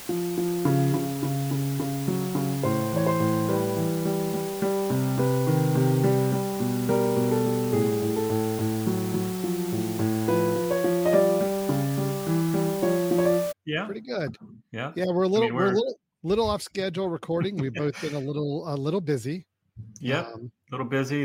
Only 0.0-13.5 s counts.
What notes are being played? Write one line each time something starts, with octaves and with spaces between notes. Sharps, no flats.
F3
F3
C#3
C#3
C#3
C#3
C#3
F#3
C#3
A2 C5
E3 C#5
C5
A2
G3 B4
E3
G3
G3
G3
C3
C3 B4
D#3
C3
G3
G3
B2
G3 A#4
B2
A4
G3
A2 G#4
A2
A4
A2
A2
F#3
F#3
F3
A2
A2
F3 B4
F3
C#5
F3
D#5
G3 D5
G3
C#3
G3
E3
G3
F3 C#5
F3
C#5
D5